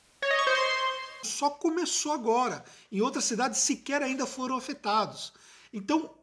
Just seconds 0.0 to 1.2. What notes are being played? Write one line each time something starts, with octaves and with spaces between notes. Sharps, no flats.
C#5
D#5
C#6
C5
C6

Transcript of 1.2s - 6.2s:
só começou agora. Em outras cidades sequer ainda foram afetados. Então,